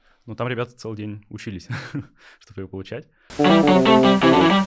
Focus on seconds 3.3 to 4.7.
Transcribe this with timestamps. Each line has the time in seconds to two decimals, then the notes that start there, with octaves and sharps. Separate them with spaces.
3.39 D3
3.46 F#3
3.50 E3 G3
3.63 D3
3.68 F#3
3.74 C3
3.86 C3 A3
4.05 G3
4.23 C3 E3
4.32 D3
4.36 F#2
4.41 E3
4.51 G3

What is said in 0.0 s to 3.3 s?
Ну, там ребята целый день учились, чтобы ее получать.